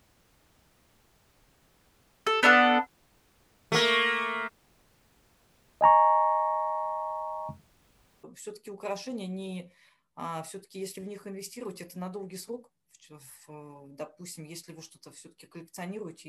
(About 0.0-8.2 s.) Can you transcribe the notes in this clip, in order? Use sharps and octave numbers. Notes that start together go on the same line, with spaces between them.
A4
B3 D4 A4 F#5
A3 A#3
D#5 G#5 A#5 C#6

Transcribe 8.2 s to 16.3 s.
все-таки украшения не, а все-таки если в них инвестировать, это на долгий срок, допустим, если вы что-то все-таки коллекционируете,